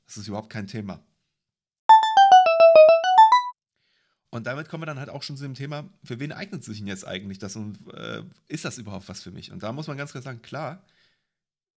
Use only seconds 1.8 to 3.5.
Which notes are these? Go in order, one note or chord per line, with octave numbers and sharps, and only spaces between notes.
A5
A5
G5
F#5
E5
E5
D#5
E5
F#5
A5
B5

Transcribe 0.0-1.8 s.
Das ist überhaupt kein Thema.